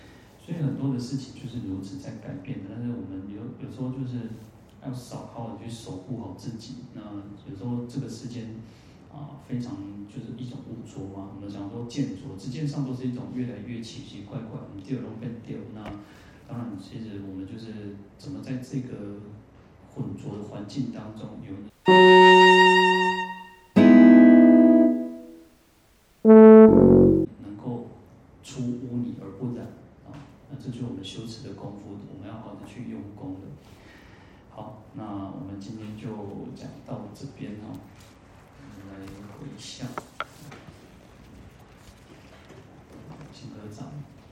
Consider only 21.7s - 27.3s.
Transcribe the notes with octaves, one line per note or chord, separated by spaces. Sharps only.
F#3 A#5
G#3 B3 D#4 E4
A3
F#1